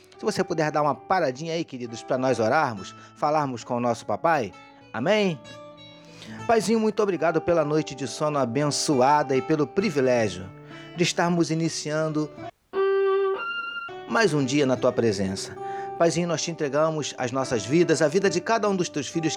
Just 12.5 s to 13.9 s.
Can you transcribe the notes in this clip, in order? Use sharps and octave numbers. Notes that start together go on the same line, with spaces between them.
G4
F6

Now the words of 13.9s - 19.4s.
mais um dia na tua presença. Paizinho, nós te entregamos as nossas vidas, a vida de cada um dos teus filhos